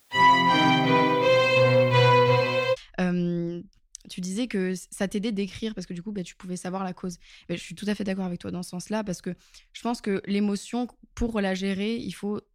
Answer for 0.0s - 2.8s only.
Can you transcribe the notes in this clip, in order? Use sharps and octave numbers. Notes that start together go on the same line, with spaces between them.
C3 F3 B5
C3 D#3 G5
C3 D#3 B4
B2 C5
B2
B2 B4
B2 C5